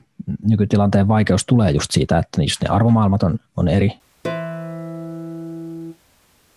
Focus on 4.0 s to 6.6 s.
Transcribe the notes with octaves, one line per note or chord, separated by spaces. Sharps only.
E3 C5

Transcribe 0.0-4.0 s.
nykytilanteen vaikeus tulee just siitä, että just ne arvomaailmat on, on eri.